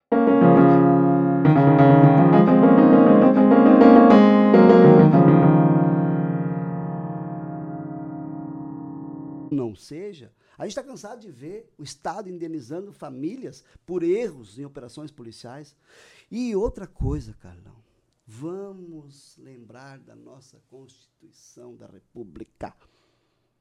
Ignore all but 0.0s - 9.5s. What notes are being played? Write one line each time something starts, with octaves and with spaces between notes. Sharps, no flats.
A#3 C#4
A#3 C#4
C#3 F3
C#3 F3
D#3
C#3
D#3
C#3
D#3
D#3
C#3 F3
F3 G#3
G#3 C4
A#3 C#4
C4 D#4
A#3 C#4
G#3 C4
G#3 C4
G#3 C4
A#3 C#4
C4 D#4
A#3 C#4
A#3 C#4
G#3 C4
F#3 A#3
F#3 A#3
D#3 F#3
D#3 F#3
C#3 F3
D#3
D#3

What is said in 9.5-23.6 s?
não seja, a gente está cansado de ver o Estado indenizando famílias por erros em operações policiais. E outra coisa, Carlão, vamos lembrar da nossa Constituição da República.